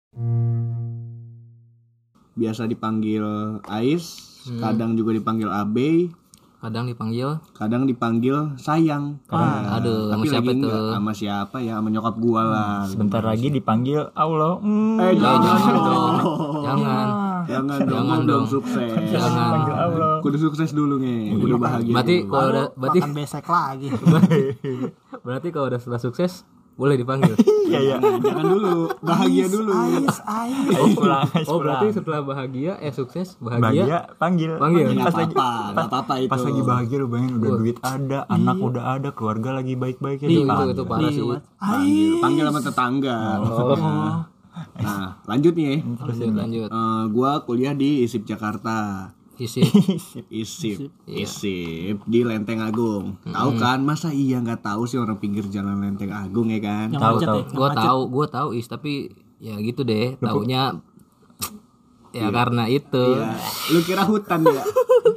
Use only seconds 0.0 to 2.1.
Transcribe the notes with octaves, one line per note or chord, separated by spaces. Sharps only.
A#2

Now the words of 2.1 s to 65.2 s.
biasa dipanggil Ais, kadang juga dipanggil Abe, kadang dipanggil kadang dipanggil Sayang. Aduh, sama tapi siapa lagi tuh? enggak sama siapa ya, sama nyokap gua lah. sebentar lagi dipanggil Allah Hmm. Eh, jangan jangan dong. dong jangan Jangan dong, Jangan dong. sukses. Jangan. Kudu sukses dulu nih, kudu bahagia. berarti kalau udah berarti besek lagi. berarti kalau udah setelah sukses boleh dipanggil iya iya Jangan, dulu, bahagia dulu. Ais, ais. Ais pulang Ais oh berarti setelah bahagia eh sukses bahagia bahagia panggil Panggil. Pas lagi apa-apa, nggak apa-apa itu. pas lagi bahagia lu bayangin udah duit ada anak udah ada keluarga lagi baik-baik ya itu itu, dipanggil. itu parah sih Panggil, panggil sama tetangga. maksudnya. Nah, lanjut nih. ya. lanjut lanjut Eh, gua kuliah di ISIP Jakarta. Isi ISIP, ISIP di Lenteng Agung. Tahu kan? Masa iya nggak tahu sih orang pinggir jalan Lenteng Agung ya kan? Tahu, tahu. ya. gua tahu gua tahu is tapi ya gitu deh taunya ya karena itu Iya. Lu kira hutan ya?